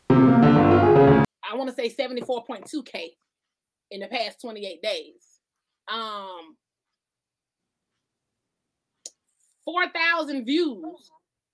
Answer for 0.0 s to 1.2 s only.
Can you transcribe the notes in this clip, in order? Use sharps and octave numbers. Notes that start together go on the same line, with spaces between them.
C3
A#3
D3
G1
F4
G#4
C#3
D2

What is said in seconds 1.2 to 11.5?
I want to say 74.2K in the past 28 days. Um 4,000 views